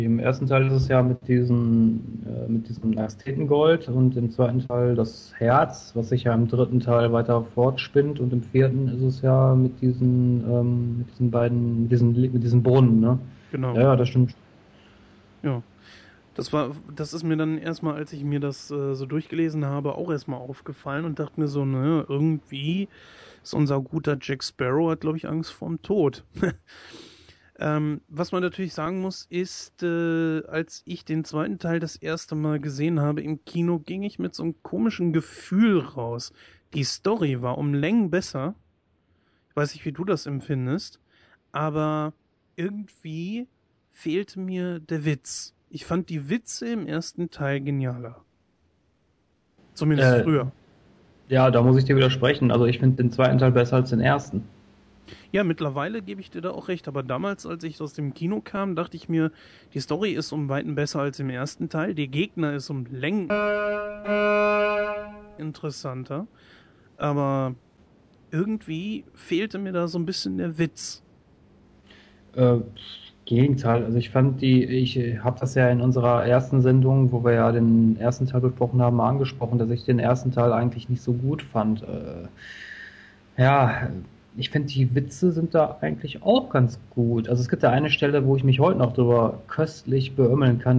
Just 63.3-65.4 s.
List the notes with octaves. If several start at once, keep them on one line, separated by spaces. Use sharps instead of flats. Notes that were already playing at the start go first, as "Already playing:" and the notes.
Already playing: G#3
G#3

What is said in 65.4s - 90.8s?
interessanter, aber irgendwie fehlte mir da so ein bisschen der Witz. Äh, Gegenteil, also ich fand die, ich habe das ja in unserer ersten Sendung, wo wir ja den ersten Teil besprochen haben, angesprochen, dass ich den ersten Teil eigentlich nicht so gut fand. Äh, ja, ich finde, die Witze sind da eigentlich auch ganz gut. Also es gibt da eine Stelle, wo ich mich heute noch drüber köstlich beömmeln kann.